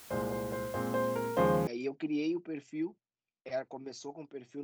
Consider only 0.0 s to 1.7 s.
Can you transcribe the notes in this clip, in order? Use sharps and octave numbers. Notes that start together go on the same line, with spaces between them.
C2 A#2 G#3 C5
C5
C5
A#2 G#3 C4 C5
C5
A#4
D#2 C#3 F3 G#3 C5